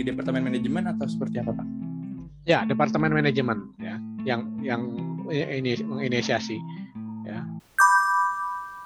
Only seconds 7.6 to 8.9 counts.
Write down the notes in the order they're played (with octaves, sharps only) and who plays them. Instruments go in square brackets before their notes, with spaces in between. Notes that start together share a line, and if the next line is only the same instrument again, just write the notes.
[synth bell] B5 D6 G6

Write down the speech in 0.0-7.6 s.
departemen manajemen atau seperti apa pak? Ya departemen manajemen ya yang yang ini menginisiasi ya.